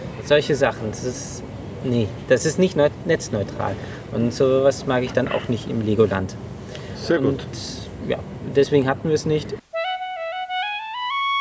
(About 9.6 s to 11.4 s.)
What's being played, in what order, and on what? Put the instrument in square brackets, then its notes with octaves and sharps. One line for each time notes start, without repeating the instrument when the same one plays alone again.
[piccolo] E5
F#5
F#5
E5
F#5
F#5
G#5
A5
B5
C#6